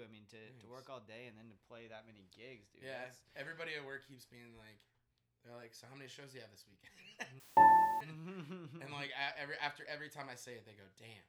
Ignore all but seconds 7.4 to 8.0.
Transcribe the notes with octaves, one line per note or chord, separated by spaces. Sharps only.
A5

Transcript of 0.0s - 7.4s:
I mean, to, to work all day and then to play that many gigs, dude. yeah. that's- Everybody at work keeps being like, they're like, so how many shows do you have this weekend?